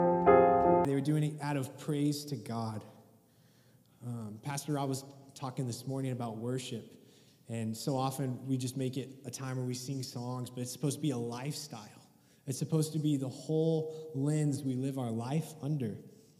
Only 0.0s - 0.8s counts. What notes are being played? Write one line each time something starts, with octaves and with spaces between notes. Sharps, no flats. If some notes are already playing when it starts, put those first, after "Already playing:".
Already playing: F3 C4
C4 F4 G#4
F3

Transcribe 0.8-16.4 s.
They were doing it out of praise to God. Um, Pastor Rob was talking this morning about worship. And so often we just make it a time where we sing songs, but it's supposed to be a lifestyle. It's supposed to be the whole lens we live our life under.